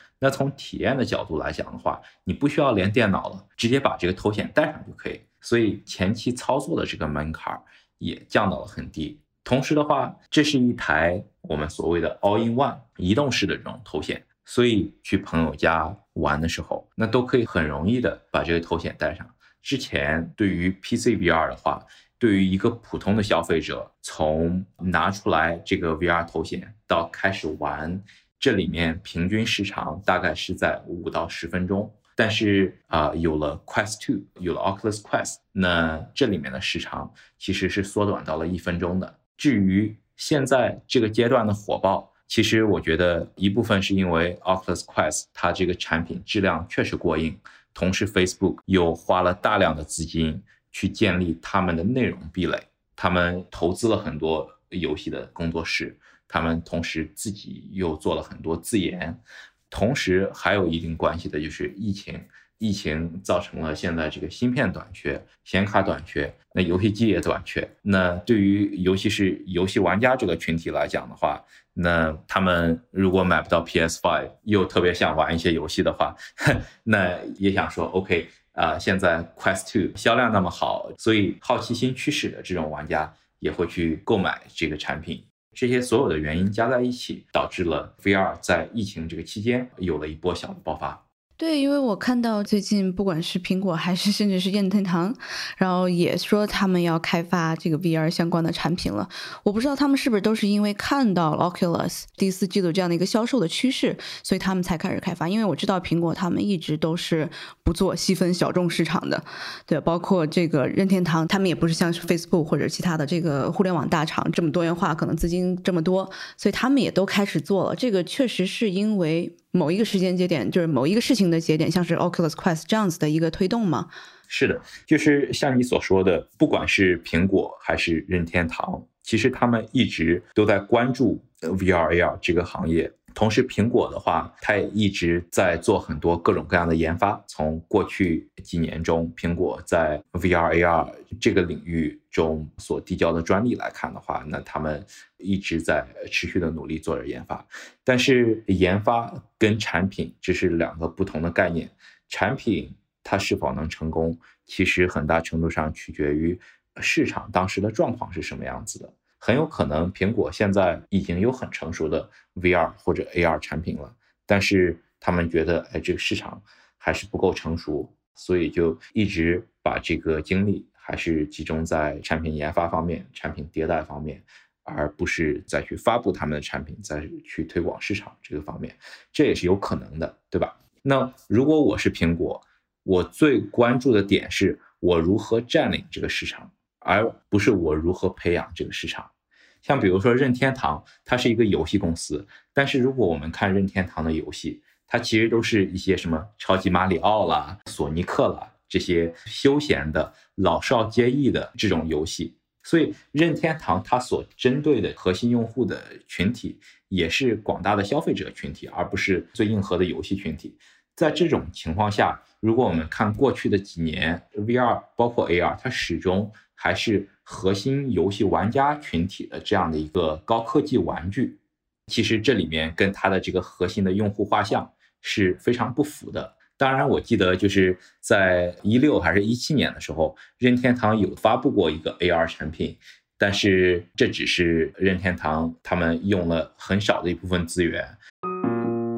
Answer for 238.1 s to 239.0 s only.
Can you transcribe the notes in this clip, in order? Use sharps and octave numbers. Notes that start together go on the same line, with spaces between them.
F#3 D#6
A#2
A#2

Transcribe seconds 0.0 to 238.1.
那从体验的角度来讲的话，你不需要连电脑了，直接把这个头显带上就可以。所以前期操作的这个门槛也降到了很低。同时的话，这是一台我们所谓的 All-in-One 移动式的这种头显。所以去朋友家玩的时候，那都可以很容易的把这个头显带上。之前对于 PC VR 的话，对于一个普通的消费者，从拿出来这个 VR 头显到开始玩，这里面平均时长大概是在五到十分钟。但是啊，有了 Quest 2，有了 Oculus Quest，那这里面的时长其实是缩短到了一分钟的。至于现在这个阶段的火爆，其实我觉得一部分是因为 Oculus Quest 它这个产品质量确实过硬，同时 Facebook 又花了大量的资金去建立他们的内容壁垒，他们投资了很多游戏的工作室，他们同时自己又做了很多自研，同时还有一定关系的就是疫情。疫情造成了现在这个芯片短缺、显卡短缺，那游戏机也短缺。那对于尤其是游戏玩家这个群体来讲的话，那他们如果买不到 PS5，又特别想玩一些游戏的话，那也想说 OK 啊，现在 Quest 2销量那么好，所以好奇心驱使的这种玩家也会去购买这个产品。这些所有的原因加在一起，导致了 VR 在疫情这个期间有了一波小的爆发。对，因为我看到最近不管是苹果还是甚至是任天堂，然后也说他们要开发这个 VR 相关的产品了。我不知道他们是不是都是因为看到 Oculus 第四季度这样的一个销售的趋势，所以他们才开始开发。因为我知道苹果他们一直都是不做细分小众市场的，对，包括这个任天堂，他们也不是像是 Facebook 或者其他的这个互联网大厂这么多元化，可能资金这么多，所以他们也都开始做了。这个确实是因为。某一个时间节点，就是某一个事情的节点，像是 Oculus Quest 这样子的一个推动吗？是的，就是像你所说的，不管是苹果还是任天堂，其实他们一直都在关注 VR AR 这个行业。同时，苹果的话，它也一直在做很多各种各样的研发。从过去几年中，苹果在 VR AR 这个领域中所递交的专利来看的话，那他们一直在持续的努力做着研发。但是，研发跟产品这是两个不同的概念。产品它是否能成功，其实很大程度上取决于市场当时的状况是什么样子的。很有可能，苹果现在已经有很成熟的 VR 或者 AR 产品了，但是他们觉得，哎，这个市场还是不够成熟，所以就一直把这个精力还是集中在产品研发方面、产品迭代方面，而不是再去发布他们的产品、再去推广市场这个方面，这也是有可能的，对吧？那如果我是苹果，我最关注的点是我如何占领这个市场。而不是我如何培养这个市场，像比如说任天堂，它是一个游戏公司，但是如果我们看任天堂的游戏，它其实都是一些什么超级马里奥啦、索尼克啦这些休闲的、老少皆宜的这种游戏，所以任天堂它所针对的核心用户的群体也是广大的消费者群体，而不是最硬核的游戏群体。在这种情况下，如果我们看过去的几年，VR 包括 AR，它始终。还是核心游戏玩家群体的这样的一个高科技玩具，其实这里面跟它的这个核心的用户画像是非常不符的。当然，我记得就是在一六还是一七年的时候，任天堂有发布过一个 AR 产品，但是这只是任天堂他们用了很少的一部分资源